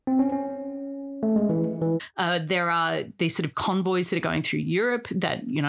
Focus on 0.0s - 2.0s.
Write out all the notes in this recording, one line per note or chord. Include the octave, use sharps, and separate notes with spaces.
C4
C#4
C#4
A3
G#3
E3
E3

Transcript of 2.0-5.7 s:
Uh, there are these sort of convoys that are going through Europe that, you know,